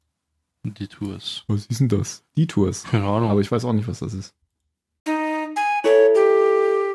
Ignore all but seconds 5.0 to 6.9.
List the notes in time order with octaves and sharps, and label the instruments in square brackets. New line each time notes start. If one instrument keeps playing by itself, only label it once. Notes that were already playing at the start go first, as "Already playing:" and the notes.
[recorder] D#4
G#5
[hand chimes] E4 A4 [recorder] C#5
[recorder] G4